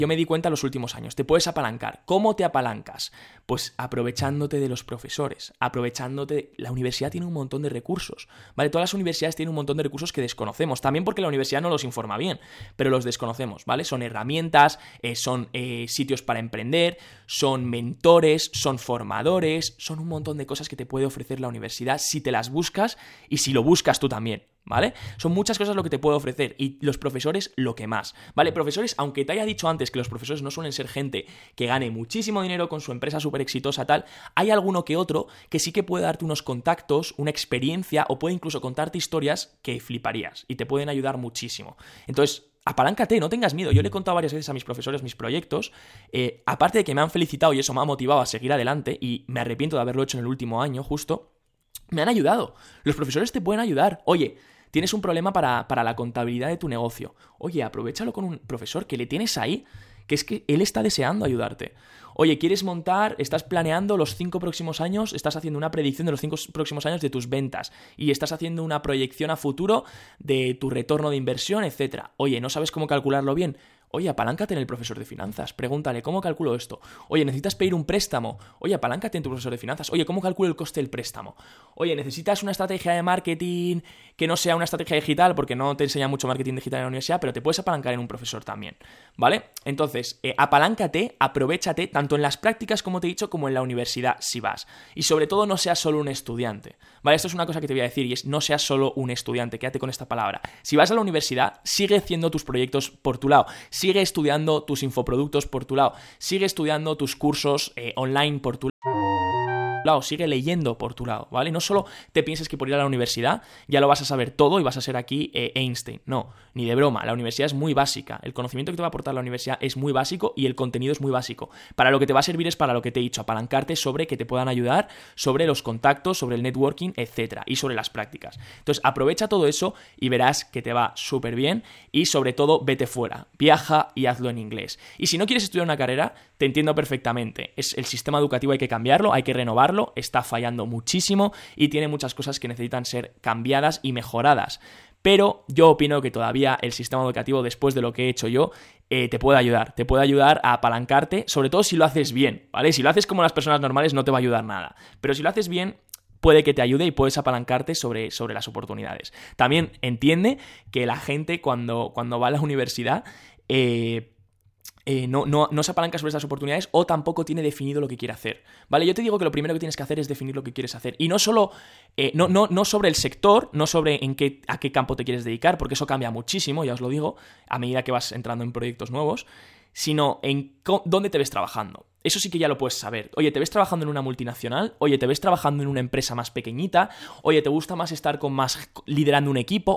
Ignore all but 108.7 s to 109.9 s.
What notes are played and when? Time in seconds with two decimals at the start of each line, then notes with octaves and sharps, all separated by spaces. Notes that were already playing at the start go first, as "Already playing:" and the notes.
108.85 C3 A#5
108.93 G#2
109.01 G2
109.17 F#2
109.32 B2
109.47 G5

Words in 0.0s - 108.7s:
Yo me di cuenta en los últimos años, te puedes apalancar. ¿Cómo te apalancas? Pues aprovechándote de los profesores, aprovechándote... La universidad tiene un montón de recursos, ¿vale? Todas las universidades tienen un montón de recursos que desconocemos, también porque la universidad no los informa bien, pero los desconocemos, ¿vale? Son herramientas, eh, son eh, sitios para emprender, son mentores, son formadores, son un montón de cosas que te puede ofrecer la universidad si te las buscas y si lo buscas tú también. ¿Vale? Son muchas cosas lo que te puedo ofrecer y los profesores lo que más, ¿vale? Profesores, aunque te haya dicho antes que los profesores no suelen ser gente que gane muchísimo dinero con su empresa súper exitosa tal, hay alguno que otro que sí que puede darte unos contactos, una experiencia o puede incluso contarte historias que fliparías y te pueden ayudar muchísimo. Entonces, apaláncate, no tengas miedo. Yo le he contado varias veces a mis profesores mis proyectos, eh, aparte de que me han felicitado y eso me ha motivado a seguir adelante y me arrepiento de haberlo hecho en el último año justo, me han ayudado. Los profesores te pueden ayudar. Oye, Tienes un problema para, la contabilidad de tu negocio. Oye, aprovechalo con un profesor que le tienes ahí, que es que él está deseando ayudarte. Oye, ¿quieres montar? Estás planeando los cinco próximos años, estás haciendo una predicción de los cinco próximos años de tus ventas y estás haciendo una proyección a futuro de tu retorno de inversión, etc. Oye, ¿no sabes cómo calcularlo bien? Oye, apaláncate en el profesor de finanzas. Pregúntale, ¿cómo calculo esto? Oye, necesitas pedir un préstamo. Oye, apaláncate en tu profesor de finanzas. Oye, ¿cómo calculo el coste del préstamo? Oye, necesitas una estrategia de marketing que no sea una estrategia digital, porque no te enseña mucho marketing digital en la universidad, pero te puedes apalancar en un profesor también. ¿Vale? Entonces, eh, apaláncate, aprovechate, tanto en las prácticas, como te he dicho, como en la universidad, si vas. Y sobre todo, no seas solo un estudiante. ¿Vale? Esto es una cosa que te voy a decir y es no seas solo un estudiante, quédate con esta palabra. Si vas a la universidad, sigue haciendo tus proyectos por tu lado sigue estudiando tus infoproductos por tu lado, sigue estudiando tus cursos eh, online por tu